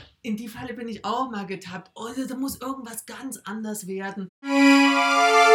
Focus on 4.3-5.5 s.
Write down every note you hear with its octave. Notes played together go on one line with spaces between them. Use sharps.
C#4 B5 D7 D#7
F5 D6
A4 F5 D6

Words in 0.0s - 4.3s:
in die Falle bin ich auch mal getappt. Oh, da muss irgendwas ganz anders werden.